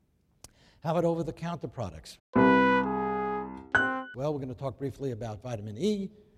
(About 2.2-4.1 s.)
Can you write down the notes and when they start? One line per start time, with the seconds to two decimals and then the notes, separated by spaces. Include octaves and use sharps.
2.36 C2 B4
2.86 G#4
3.75 C4 F#6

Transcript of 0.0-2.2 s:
How about over the counter products?